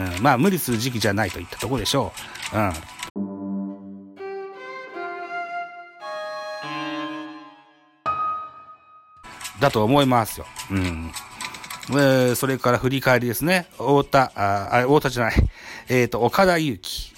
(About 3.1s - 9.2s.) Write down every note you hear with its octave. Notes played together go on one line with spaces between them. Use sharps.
G2
G4
C5
F4 G4
F5
D#5 G#5 C#6
D3 D#4 C6
D#6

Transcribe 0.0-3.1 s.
うん。まあ、無理する時期じゃないといったところでしょう。うん。